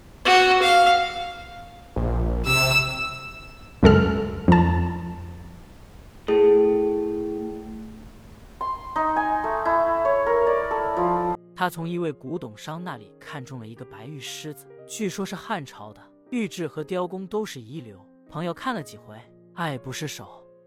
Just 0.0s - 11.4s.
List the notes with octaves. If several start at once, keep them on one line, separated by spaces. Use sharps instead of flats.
F#4
F5
A#1
C3 E6
C#2 F#2 A4 F6
F2 A5
A2 G#4
C6
D#4
G#5
A3
E4
C#5
A#4
D5
A4
F3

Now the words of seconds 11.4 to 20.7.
他从一位古董商那里看中了一个白玉狮子，据说是汉朝的，玉质和雕工都是一流。朋友看了几回，爱不释手。